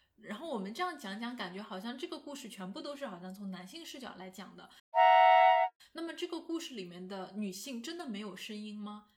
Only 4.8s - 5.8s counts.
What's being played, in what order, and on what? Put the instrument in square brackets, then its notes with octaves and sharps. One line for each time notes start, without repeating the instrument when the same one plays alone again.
[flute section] E5 F#5 A#5